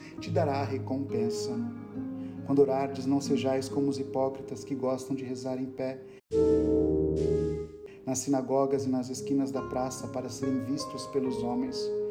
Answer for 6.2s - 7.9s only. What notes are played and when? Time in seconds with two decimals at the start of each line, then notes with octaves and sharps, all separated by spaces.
6.32 A1 D#2 A4
7.17 G#4